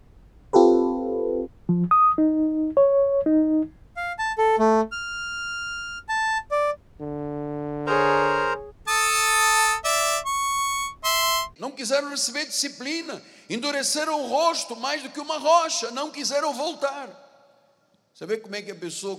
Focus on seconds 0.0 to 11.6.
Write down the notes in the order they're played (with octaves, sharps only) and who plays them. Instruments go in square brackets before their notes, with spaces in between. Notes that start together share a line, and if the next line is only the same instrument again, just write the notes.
[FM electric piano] C4 F4 G4 A4 B4
[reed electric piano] F3
D#6
D#4
C#5
D#4
[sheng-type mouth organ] F5
A5
A4
A3
F6
A5
D5
[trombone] D3
[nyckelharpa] G#4 C#5 [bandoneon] A#4 C5 A#5
[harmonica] A4 A5 D#6
D5 E5
C#6
E5 C6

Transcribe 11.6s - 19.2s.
não quiseram receber disciplina, endureceram o rosto mais do que uma rocha, não quiseram voltar. Você vê como é que a pessoa,